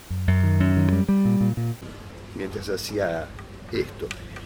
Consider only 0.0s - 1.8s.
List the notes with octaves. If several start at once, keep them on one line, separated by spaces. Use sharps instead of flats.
F#2
F#2
D#3
F#2
D#3
G3
G3
A#2
A#2
A#2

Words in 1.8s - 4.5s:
mientras hacía esto.